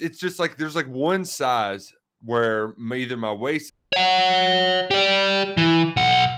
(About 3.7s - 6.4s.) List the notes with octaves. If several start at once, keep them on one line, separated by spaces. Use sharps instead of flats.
C#5 F#5
G4 D5
E3
B1 F#5